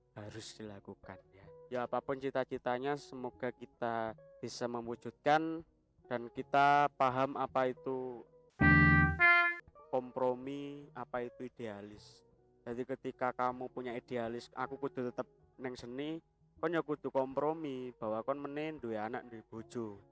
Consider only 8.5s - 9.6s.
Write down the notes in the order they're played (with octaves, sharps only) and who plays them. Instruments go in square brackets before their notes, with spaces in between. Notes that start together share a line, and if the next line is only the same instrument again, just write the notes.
[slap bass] E2 D3 A3 D4 [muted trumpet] G4
[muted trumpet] F4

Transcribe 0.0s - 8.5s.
harus dilakukan ya. Ya apa pun cita-citanya semoga kita bisa mewujudkan dan kita paham apa itu